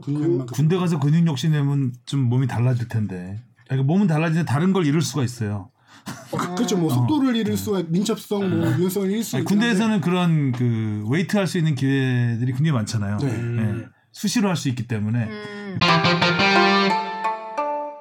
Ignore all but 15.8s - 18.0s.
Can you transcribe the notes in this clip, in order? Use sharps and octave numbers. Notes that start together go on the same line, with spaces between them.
F3
E3 G4
F3
F3 A#4
G3
F4
A4
A3
D4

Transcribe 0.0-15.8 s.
근육량만. 군대 가서 근육 욕심 내면 좀 몸이 달라질 텐데. 그러니까 몸은 달라지는데 다른 걸 잃을 수가 있어요. 그, 그렇죠. 뭐 속도를 잃을 수가, 민첩성, 뭐 유연성을 잃을 수 아니. 군대에서는 그런 그 웨이트 할 수 있는 기회들이 굉장히 많잖아요. 네. 예. 수시로 할 수 있기 때문에 음.